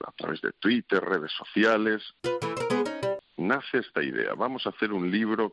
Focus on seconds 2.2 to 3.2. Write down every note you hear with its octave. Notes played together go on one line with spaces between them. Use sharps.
F4 B4
E3 A3
A#4 C5
G#3 B3 G#4
C#4 D#4
G3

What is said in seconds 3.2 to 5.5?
nace esta idea. Vamos a hacer un libro